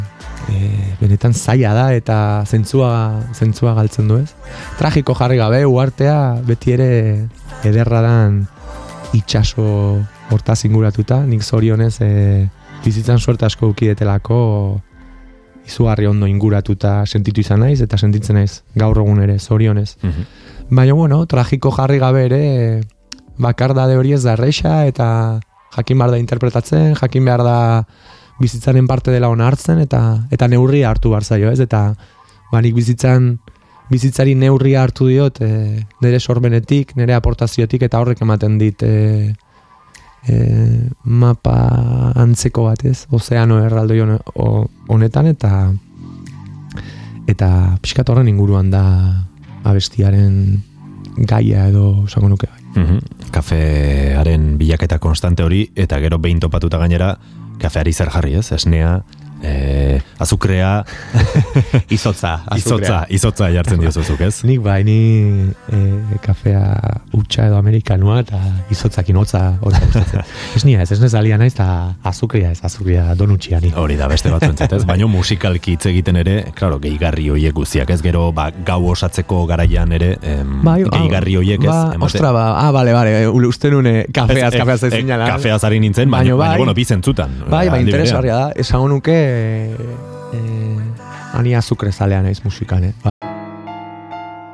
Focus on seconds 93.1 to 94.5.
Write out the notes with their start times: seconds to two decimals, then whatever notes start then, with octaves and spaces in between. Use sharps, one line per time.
93.22 G#2 E3 E5 G#5
93.67 F5 A5
94.11 F5 A5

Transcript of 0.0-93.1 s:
e, benetan zaila da eta zentzua, zentzua galtzen du ez? Tragiko jarri gabe uartea beti ere ederra dan itxaso hortaz inguratuta nik zorionez e, bizitzan suerte asko ukidetelako izugarri ondo inguratuta sentitu izan naiz eta sentitzen naiz gaur egun ere zorionez Mhm. Baina, bueno, tragiko jarri gabe ere bakardade hori ez da erreixa eta jakin behar da interpretatzen, jakin behar da bizitzaren parte dela ona hartzen eta eta neurria hartu behar zaio, ez? Eta banik bizitzan bizitzari neurria hartu diot e, nire sorbenetik, nire aportaziotik eta horrek ematen dit e, e, mapa antzeko bat, ez? Ozeano erraldoi honetan eta eta pixkat horren inguruan da abestiaren gaia edo esango nuke bai. Mhm. Kafearen bilaketa konstante hori, eta gero behin topatuta gainera, kafeari zer jarri ez, esnea, e, azukrea, Izotza, izotza, izotza jartzen diozuzuk ez? Nik bai, ni e, kafea utxa edo amerikanua eta izotzakin hotza hotza ez nia ez, ez nezalia naiz eta azukria ez, azukria donutxia ni. Hori da beste batzuentzat ez, baina musikalki hitz egiten ere, claro, gehigarri hoiek guztiak ez, gero ba, gau osatzeko garaian ere, em, gehigarri hoiek ez, Ba, emate- ostra, ba, ah, bale, bale, uste nune kafeaz, Ez, kafeaz eh, ez zinala. Kafeaz ari nintzen, baina, Baina baina, bai. bueno, bi zentzutan. Bai, bai, interesgarria da. Esango nuke eh, ani azukre zalea naiz musikan, eh?